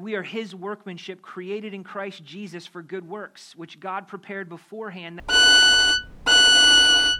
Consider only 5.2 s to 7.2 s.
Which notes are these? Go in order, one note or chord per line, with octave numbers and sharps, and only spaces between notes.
F#6
F#6